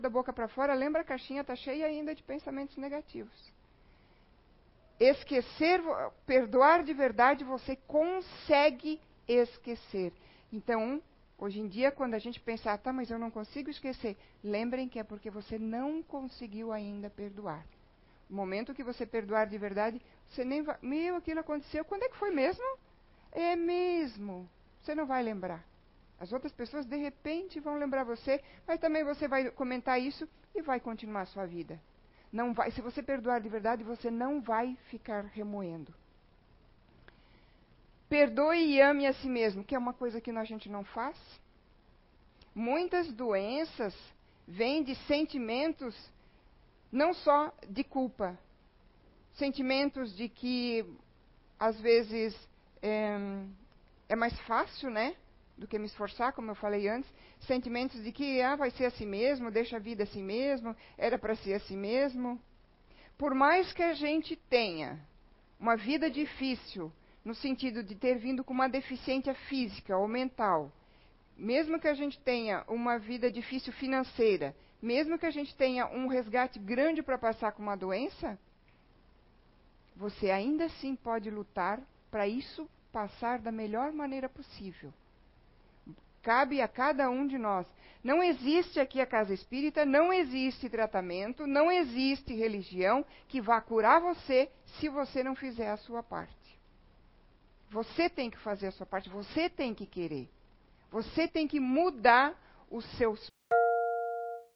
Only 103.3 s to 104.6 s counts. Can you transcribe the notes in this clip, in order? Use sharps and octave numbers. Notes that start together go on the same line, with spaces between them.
A#4 F5 F6